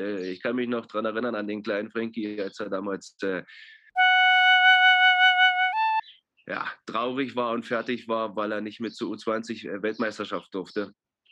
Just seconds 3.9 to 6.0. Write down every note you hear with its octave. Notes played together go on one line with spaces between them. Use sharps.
F#5
A5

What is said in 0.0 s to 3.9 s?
Äh, ich kann mich noch daran erinnern an den kleinen Frankie, als er damals äh,